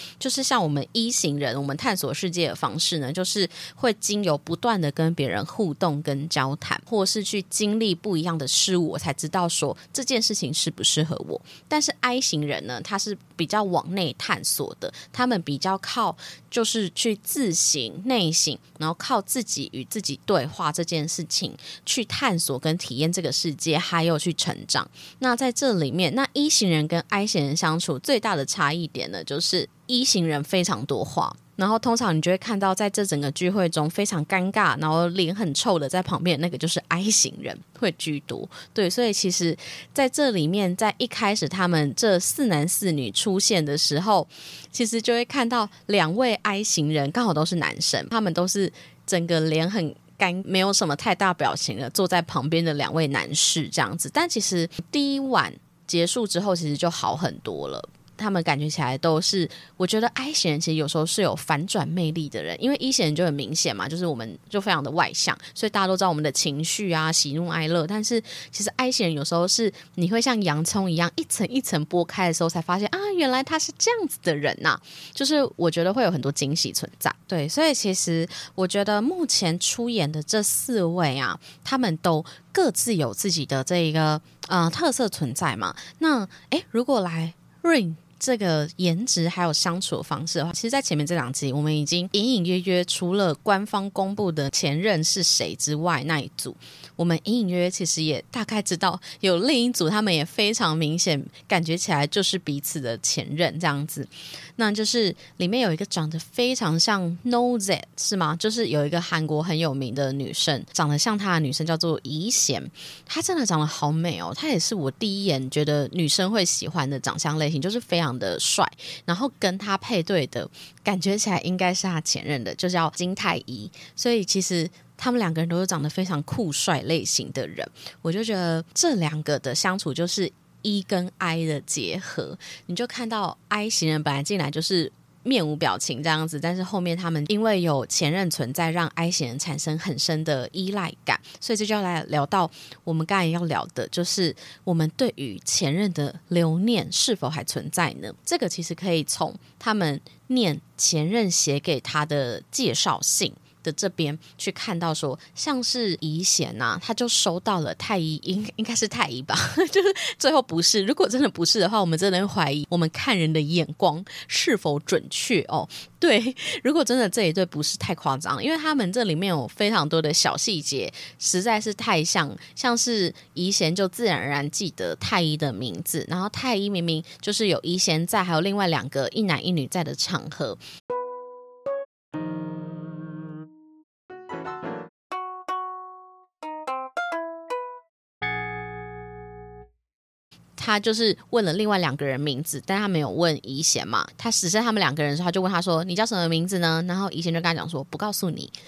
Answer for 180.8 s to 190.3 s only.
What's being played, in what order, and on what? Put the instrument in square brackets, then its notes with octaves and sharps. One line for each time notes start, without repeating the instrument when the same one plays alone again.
[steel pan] B4
C#5
[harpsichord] A#1 [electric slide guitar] D#3 [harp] D#4
[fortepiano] F#4
E3 C#4 F#4 A4 B5
F#4 F#5 A5 C6 E6
E3 F#3 A3 A#3 D4
[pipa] F#4
F#4
D#4
C4
F5
E4
B4
[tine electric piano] A#1 G#4 F#5 G#6 A6 C#7